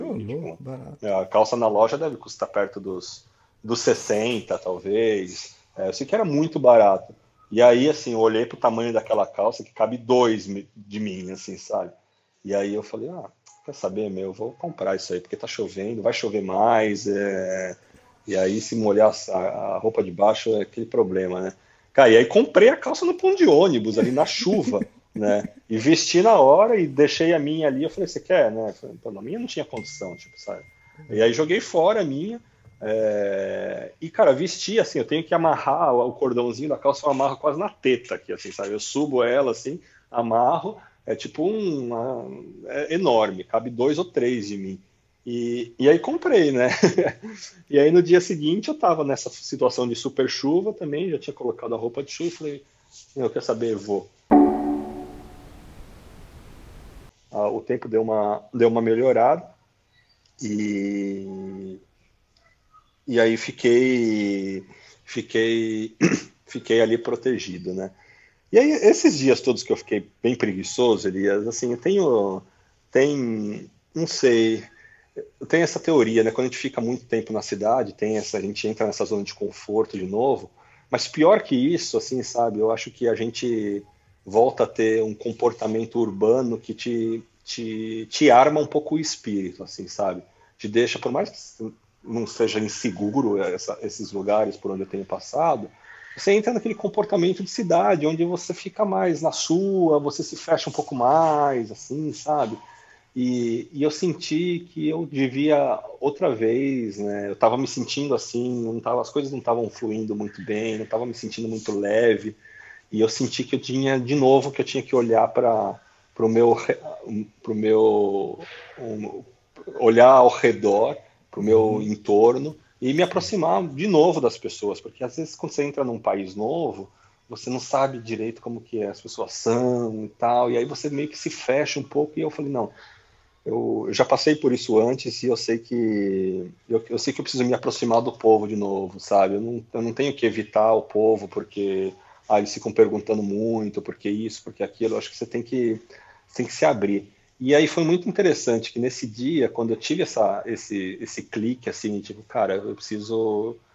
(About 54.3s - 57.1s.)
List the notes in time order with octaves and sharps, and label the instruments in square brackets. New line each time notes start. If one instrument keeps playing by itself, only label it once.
[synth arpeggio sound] A3 D4 F#4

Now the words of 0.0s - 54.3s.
Oh, tipo, é, a calça na loja deve custar perto dos, dos 60, talvez. É, eu sei que era muito barato. E aí, assim, eu olhei pro tamanho daquela calça que cabe dois de mim, assim, sabe? E aí eu falei, ah, quer saber, meu, eu vou comprar isso aí, porque tá chovendo, vai chover mais, é... e aí se molhar a roupa de baixo é aquele problema, né? Cara, e aí comprei a calça no ponto de ônibus, ali na chuva, né? E vesti na hora e deixei a minha ali. Eu falei, você quer, né? Falei, a minha não tinha condição, tipo, sabe? E aí joguei fora a minha. É... E, cara, vesti assim, eu tenho que amarrar o cordãozinho da calça, eu amarro quase na teta aqui, assim, sabe? Eu subo ela assim, amarro, é tipo um. É enorme, cabe dois ou três de mim. E, e aí comprei, né? e aí no dia seguinte eu tava nessa situação de super chuva também, já tinha colocado a roupa de chuva, falei, eu quer saber, vou.